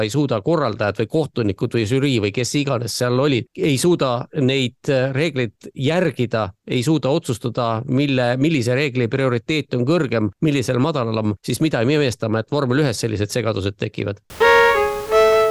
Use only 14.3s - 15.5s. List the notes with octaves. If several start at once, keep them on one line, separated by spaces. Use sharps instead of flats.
A#4 C#5
G#4
A4 E5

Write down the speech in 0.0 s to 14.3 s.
ei suuda korraldajad või kohtunikud või žürii või kes iganes seal olid, ei suuda neid reegleid järgida, ei suuda otsustada, mille, millise reegli prioriteet on kõrgem, millisel madalam, siis mida me imestame, et vormel ühes sellised segadused tekivad.